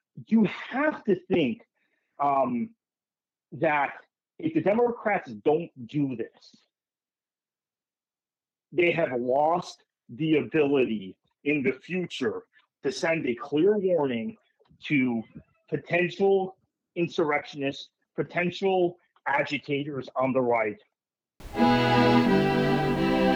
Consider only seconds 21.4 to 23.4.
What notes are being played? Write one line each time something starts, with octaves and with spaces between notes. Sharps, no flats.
B2 G#3 B3 E4 G#4
D3 G3 B3 E4 G4
G3 C4 E4 G4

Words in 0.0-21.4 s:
You have to think um, that if the Democrats don't do this, they have lost the ability in the future to send a clear warning to potential insurrectionists, potential agitators on the right